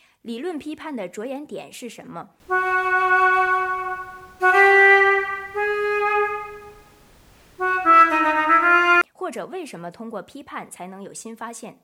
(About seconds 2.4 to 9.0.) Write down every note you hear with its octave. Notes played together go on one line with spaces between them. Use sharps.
F#4
F#4
G4
G#4
F#4
E4
D#4
D#4
D#4
E4
F4